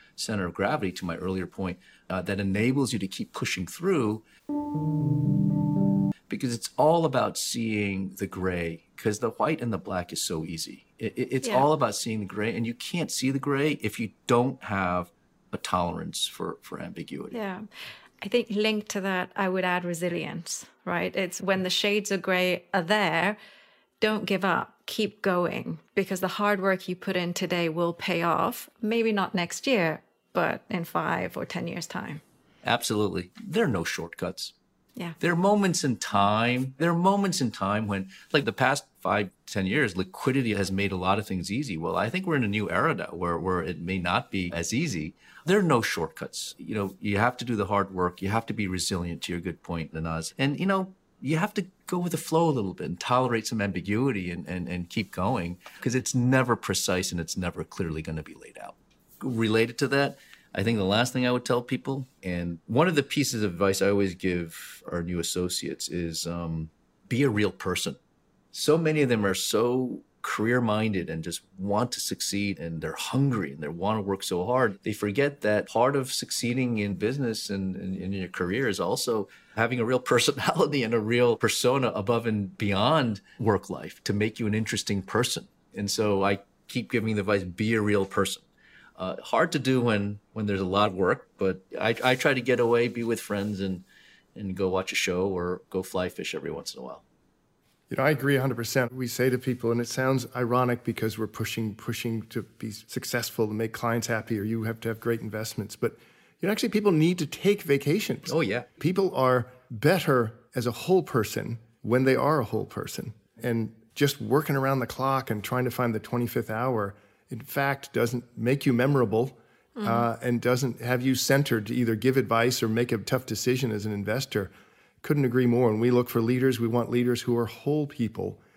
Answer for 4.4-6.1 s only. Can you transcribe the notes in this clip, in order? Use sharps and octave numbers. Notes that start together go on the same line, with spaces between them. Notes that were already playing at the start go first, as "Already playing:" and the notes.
D4
D#3
C3
G3
D4
G3